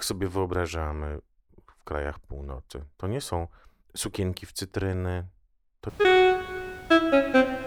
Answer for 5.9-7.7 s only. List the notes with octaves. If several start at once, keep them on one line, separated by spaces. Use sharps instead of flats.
G#4
F#4
E4
C#4
C4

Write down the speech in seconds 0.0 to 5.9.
sobie wyobrażamy krajach północy. To nie są sukienki w cytryny, to